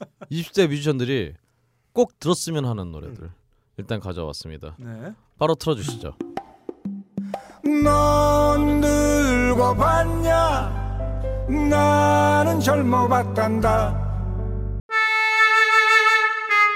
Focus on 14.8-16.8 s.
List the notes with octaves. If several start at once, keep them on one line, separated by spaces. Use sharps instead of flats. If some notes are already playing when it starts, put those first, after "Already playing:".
A4
G#4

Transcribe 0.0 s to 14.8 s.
20대 뮤지션들이 꼭 들었으면 하는 노래들 일단 가져왔습니다. 네. 바로 틀어주시죠. 넌 늙어봤냐 나는 젊어봤단다.